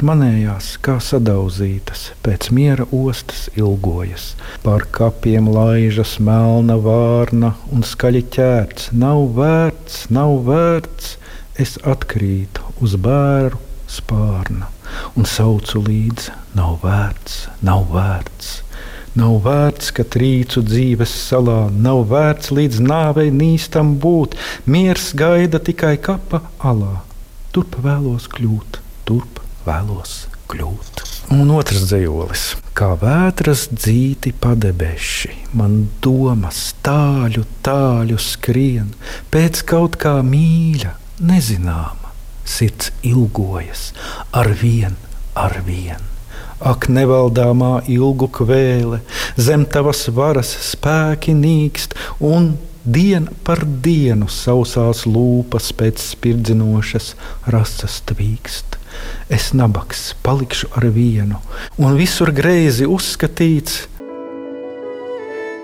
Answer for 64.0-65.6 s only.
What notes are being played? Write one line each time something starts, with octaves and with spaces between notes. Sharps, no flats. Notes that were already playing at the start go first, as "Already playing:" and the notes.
Already playing: A3 C#4 D4 B4
E4
C#4
D4
F#4
G#4
F#4
E4 A4
D4
E4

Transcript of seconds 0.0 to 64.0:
manējās kā sadauzītas, pēc miera ostas ilgojas. Pār kapiem laižas melna vārna un skaļi ķērts, nav vērts, nav vērts es atkrītu uz bērnu spārna un saucu līdzi: Nav vērts, nav vērts. Nav vērts, ka trīcu dzīves salā, nav vērts līdz nāvei nīstam būt. Miers gaida tikai kapa alā. Turp vēlos kļūt, turp vēlos kļūt. Un otrs dzīslis, kā vētras dzīti padebeši, man domas tāļu, tāļu skrien, pēc kaut kā mīļa, nezināma. Sirds ilgojas ar vien, ar vien. Ak, nevaldāmā ilgu kvēle, zem tavas varas spēki nīkst, un diena par dienu sausās lūpas pēc spirdzinošas rasas tvīkst. Es nabaks palikšu ar vienu, un visur greizi uzskatīts,